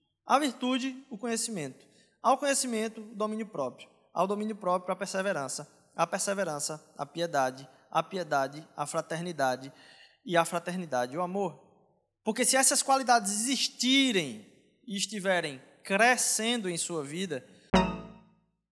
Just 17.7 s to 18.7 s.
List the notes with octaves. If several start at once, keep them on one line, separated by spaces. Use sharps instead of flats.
A1 F#3 A3 A#5 D#6 E7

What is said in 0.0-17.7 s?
A virtude, o conhecimento. Ao conhecimento, o domínio próprio. Ao domínio próprio, a perseverança. A perseverança, a piedade. A piedade, a fraternidade. E a fraternidade, o amor. Porque se essas qualidades existirem e estiverem crescendo em sua vida,